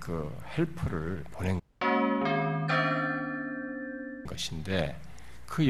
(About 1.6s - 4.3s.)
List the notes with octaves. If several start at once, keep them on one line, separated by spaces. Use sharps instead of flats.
G#3 A#3 C#4 F#4
D#3 C4
B3 C#4 D4 C5 G6 A6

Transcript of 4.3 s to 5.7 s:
것인데 그